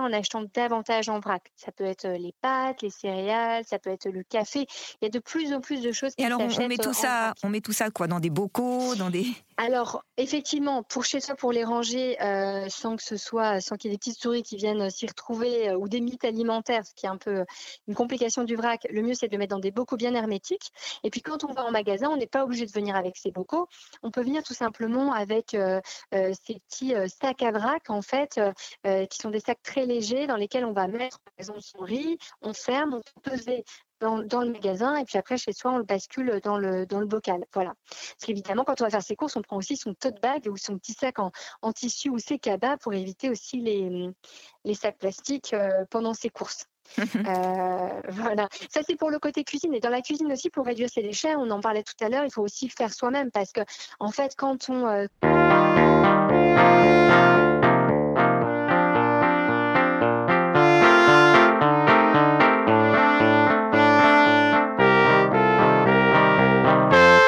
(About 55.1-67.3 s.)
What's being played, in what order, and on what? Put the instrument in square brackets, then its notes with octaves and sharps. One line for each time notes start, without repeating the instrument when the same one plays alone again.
[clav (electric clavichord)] D#2 [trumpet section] F4
[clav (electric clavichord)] D#3 G3
D#2
D#3 G3
[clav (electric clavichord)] D2 [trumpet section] F4
[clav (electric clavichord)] C3 F3 A#3 D#4
D2
C3 F3 A#3 D#4
D2
C3 F3 A#3 D#4
D2
C3 F3 A#3 D#4
[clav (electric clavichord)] A#2 [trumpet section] D4
[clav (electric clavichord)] F3 C4 G4
A#2
F3 C4 G4
A#2
F3 C4 G4
A#2
F3 C4 G4
[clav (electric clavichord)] D3 [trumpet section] F4
[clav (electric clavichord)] A3 C4 G4 A#4
D3
A3 C4 G4 A#4
[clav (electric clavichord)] D3 [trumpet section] D#4
[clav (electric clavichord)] A3 C4 G4 A#4
D3
A3 C4 G4 A#4
[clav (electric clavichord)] A2 [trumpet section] D4
[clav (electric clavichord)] A3 C4
A2
A3 C4
[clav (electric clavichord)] A2 [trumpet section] D4
[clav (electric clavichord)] A3 C4
A2
A3 C4
[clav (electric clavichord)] C2 [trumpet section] G4 A#4
[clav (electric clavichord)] C3 D#3 G3
[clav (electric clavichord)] C2 [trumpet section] F4 A4
[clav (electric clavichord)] C3 D#3 G3
[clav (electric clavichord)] C2 [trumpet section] G4 A#4
[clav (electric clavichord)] C3 D#3 G3
C2
C3 D#3 G3
[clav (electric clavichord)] F2 [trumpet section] A4 C5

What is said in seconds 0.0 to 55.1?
en achetant davantage en vrac. Ça peut être les pâtes, les céréales, ça peut être le café. Il y a de plus en plus de choses. Qui Et alors, on met tout ça, on met tout ça quoi Dans des bocaux, dans des alors, effectivement, pour chez soi, pour les ranger, euh, sans que ce soit, sans qu'il y ait des petites souris qui viennent s'y retrouver, euh, ou des mythes alimentaires, ce qui est un peu une complication du vrac, le mieux c'est de le mettre dans des bocaux bien hermétiques. Et puis quand on va en magasin, on n'est pas obligé de venir avec ces bocaux. On peut venir tout simplement avec euh, ces petits sacs à vrac, en fait, qui sont des sacs très légers dans lesquels on va mettre, par exemple, son on ferme, on peut peser dans, dans, le magasin et puis après chez soi on le bascule dans le dans le bocal. Voilà. Parce qu'évidemment quand on va faire ses courses, on prend aussi son tote bag ou son petit sac en, en tissu ou ses cabas pour éviter aussi les les sacs plastiques euh, pendant ses courses. euh, voilà, ça c'est pour le côté cuisine et dans la cuisine aussi pour réduire ses déchets. On en parlait tout à l'heure, il faut aussi faire soi-même parce que en fait quand on euh,